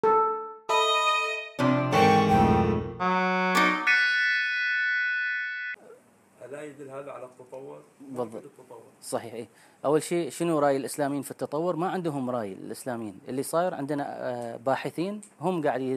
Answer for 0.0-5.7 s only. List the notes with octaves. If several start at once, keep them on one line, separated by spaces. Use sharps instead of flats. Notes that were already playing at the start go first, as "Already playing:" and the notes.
A4
A4 D#5 E5 B5 D#6
C3 F3 D4
G#2 D#3 E3 C4 A4 G5 C#6
B1 F2 A3 G5
F#3
D#4 D5
F#6 A6 B6 C#7 D#7 E7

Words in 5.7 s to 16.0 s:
فألا يدل هذا على التطور؟ بالضبط. صحيح إيه. أول شيء شنو رأي الإسلاميين في التطور؟ ما عندهم رأي الإسلاميين. اللي صاير عندنا آه، باحثين هم قاعد